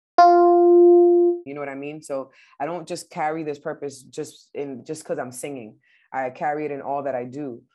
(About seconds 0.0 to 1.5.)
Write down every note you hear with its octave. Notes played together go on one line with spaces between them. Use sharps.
F4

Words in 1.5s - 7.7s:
You know what I mean? So I don't just carry this purpose just in just because I'm singing. I carry it in all that I do.